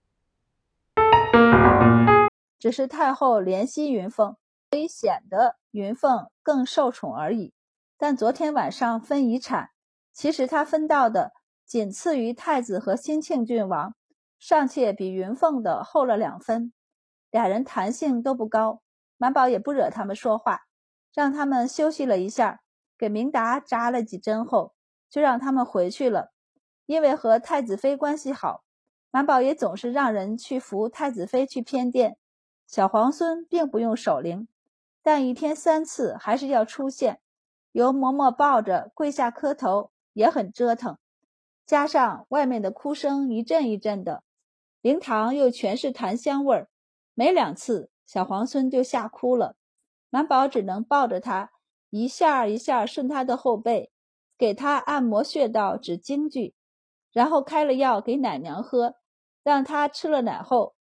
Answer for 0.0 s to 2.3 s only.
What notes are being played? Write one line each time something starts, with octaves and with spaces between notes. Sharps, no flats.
A4
A#5
A#3
D1
G1
A#2
G#4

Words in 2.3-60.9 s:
只是太后怜惜云凤，所以显得云凤更受宠而已。但昨天晚上分遗产，其实她分到的仅次于太子和兴庆郡王。尚且比云凤的厚了两分，俩人弹性都不高，满宝也不惹他们说话，让他们休息了一下，给明达扎了几针后，就让他们回去了。因为和太子妃关系好，满宝也总是让人去扶太子妃去偏殿。小皇孙并不用守灵，但一天三次还是要出现，由嬷嬷抱着跪下磕头，也很折腾。加上外面的哭声一阵一阵的。灵堂又全是檀香味儿，没两次小皇孙就吓哭了，满宝只能抱着他一下一下顺他的后背，给他按摩穴道指京剧，然后开了药给奶娘喝，让他吃了奶后